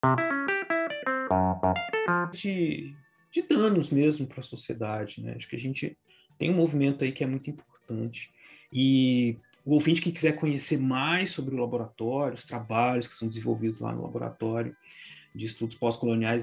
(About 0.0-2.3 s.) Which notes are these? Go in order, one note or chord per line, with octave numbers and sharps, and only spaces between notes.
C3
E4
C#4
G4
E4
D5
C4
F#2
F#2
F5
A4
F3